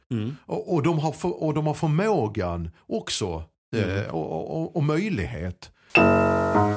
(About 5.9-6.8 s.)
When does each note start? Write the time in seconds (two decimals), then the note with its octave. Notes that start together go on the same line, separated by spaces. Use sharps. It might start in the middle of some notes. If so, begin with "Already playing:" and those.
5.95 F#1 E7
6.55 G#2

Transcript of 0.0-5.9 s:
Mm. Och, och, de, har för, och de har förmågan också. Mm. Eh, och, och, och möjlighet